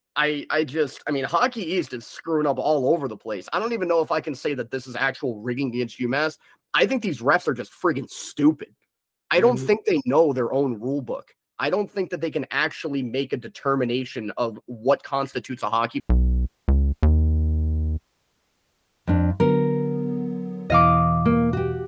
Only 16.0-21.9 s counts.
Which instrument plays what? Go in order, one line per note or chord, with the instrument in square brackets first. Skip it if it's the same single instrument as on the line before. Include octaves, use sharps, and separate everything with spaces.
[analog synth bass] B1
C#2
D#2
[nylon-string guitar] F2 D4
[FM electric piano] D3 F#3 B3 [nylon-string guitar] A#4
[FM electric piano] E2 B2 E3 [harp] D#5 F5 D6
[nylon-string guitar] A#3
F#4 G4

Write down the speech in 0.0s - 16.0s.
I I just I mean Hockey East is screwing up all over the place. I don't even know if I can say that this is actual rigging against UMass. I think these refs are just friggin' stupid. I don't mm-hmm. think they know their own rule book. I don't think that they can actually make a determination of what constitutes a hockey